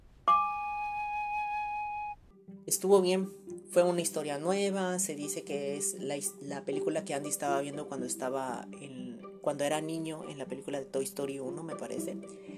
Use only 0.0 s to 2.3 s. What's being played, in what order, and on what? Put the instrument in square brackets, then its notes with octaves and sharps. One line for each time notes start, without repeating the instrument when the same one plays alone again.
[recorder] G#5 [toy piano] D6